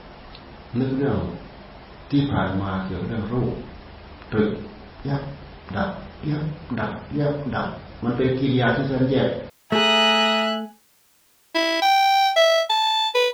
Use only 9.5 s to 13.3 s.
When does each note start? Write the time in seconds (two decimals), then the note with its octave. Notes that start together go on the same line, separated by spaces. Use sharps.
9.72 A3 G#4 E5 G#5 A#5 D#6 F#6
11.55 E4
11.82 G5
12.36 E5
12.70 A5
13.15 B4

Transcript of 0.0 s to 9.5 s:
นึกเรื่องที่ผ่านมาเกี่ยวกับเรื่องรูปตรึกยับดับยับดับยับดับมันเป็นกิริยาที่จะแยก